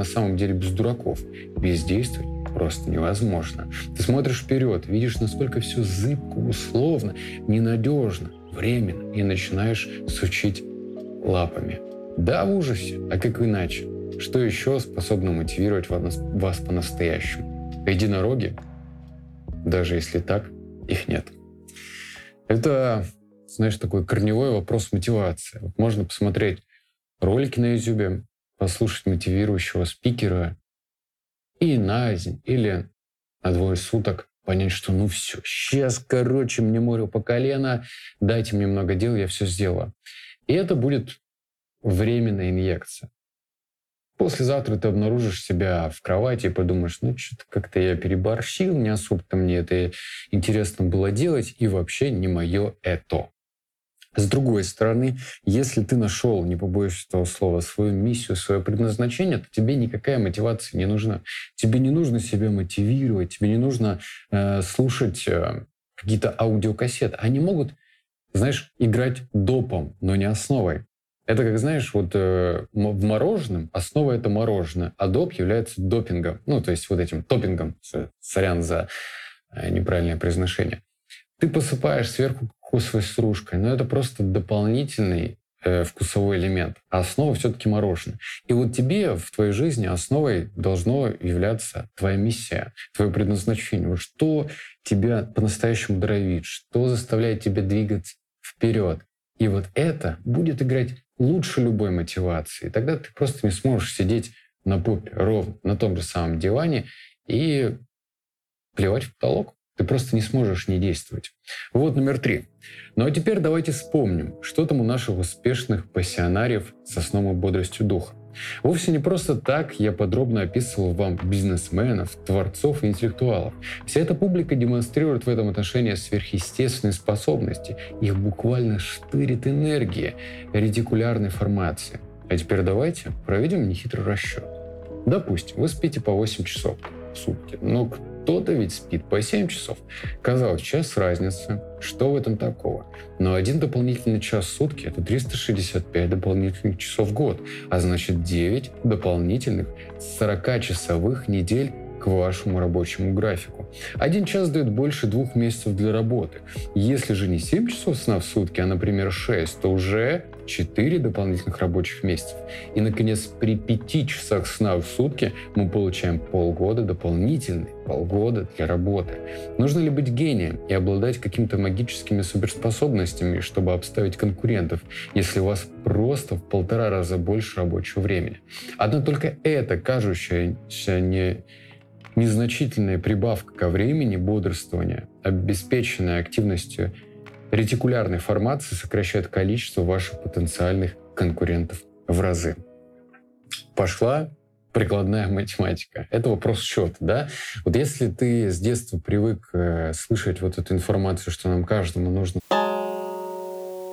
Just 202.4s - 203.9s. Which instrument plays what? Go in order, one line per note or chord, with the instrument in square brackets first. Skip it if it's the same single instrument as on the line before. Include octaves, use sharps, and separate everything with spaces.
[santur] F#3 [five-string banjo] G#3 G#5 A5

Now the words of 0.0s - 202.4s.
самом деле без дураков. Бездействовать просто невозможно. Ты смотришь вперед, видишь, насколько все зыбко, условно, ненадежно, временно, и начинаешь сучить лапами. Да, в ужасе, а как иначе? Что еще способно мотивировать вас по-настоящему? Единороги? Даже если так, их нет. Это, знаешь, такой корневой вопрос мотивации. Вот можно посмотреть ролики на YouTube, послушать мотивирующего спикера и на день или на двое суток понять, что ну все, сейчас, короче, мне море по колено, дайте мне много дел, я все сделаю. И это будет временная инъекция. Послезавтра ты обнаружишь себя в кровати и подумаешь, ну что-то как-то я переборщил, не особо-то мне это интересно было делать, и вообще не мое это. С другой стороны, если ты нашел, не побоюсь этого слова, свою миссию, свое предназначение, то тебе никакая мотивация не нужна. Тебе не нужно себя мотивировать, тебе не нужно э, слушать э, какие-то аудиокассеты. Они могут, знаешь, играть допом, но не основой. Это как, знаешь, вот э, в мороженом основа это мороженое, а доп является допингом. Ну, то есть вот этим топингом. Сорян за э, неправильное произношение. Ты посыпаешь сверху кокосовой стружкой, но это просто дополнительный э, вкусовой элемент. А основа все-таки мороженое. И вот тебе в твоей жизни основой должно являться твоя миссия, твое предназначение. Вот что тебя по-настоящему дровит, что заставляет тебя двигаться вперед. И вот это будет играть лучше любой мотивации. Тогда ты просто не сможешь сидеть на попе ровно на том же самом диване и плевать в потолок. Ты просто не сможешь не действовать. Вот номер три. Ну а теперь давайте вспомним, что там у наших успешных пассионариев со сном и бодростью духа. Вовсе не просто так я подробно описывал вам бизнесменов, творцов и интеллектуалов. Вся эта публика демонстрирует в этом отношении сверхъестественные способности. Их буквально штырит энергия ретикулярной формации. А теперь давайте проведем нехитрый расчет. Допустим, вы спите по 8 часов в сутки, но кто-то ведь спит по 7 часов. Казалось, час разницы. Что в этом такого? Но один дополнительный час в сутки– это 365 дополнительных часов в год, а значит 9 дополнительных 40-часовых недель к вашему рабочему графику. Один час дает больше двух месяцев для работы. Если же не 7 часов сна в сутки, а, например, 6, то уже 4 дополнительных рабочих месяцев. И, наконец, при 5 часах сна в сутки мы получаем полгода дополнительный, полгода для работы. Нужно ли быть гением и обладать какими-то магическими суперспособностями, чтобы обставить конкурентов, если у вас просто в полтора раза больше рабочего времени? Одна только эта кажущаяся не незначительная прибавка ко времени бодрствования, обеспеченная активностью ретикулярной формации, сокращает количество ваших потенциальных конкурентов в разы. Пошла прикладная математика. Это вопрос счета, да? Вот если ты с детства привык э, слышать вот эту информацию, что нам каждому нужно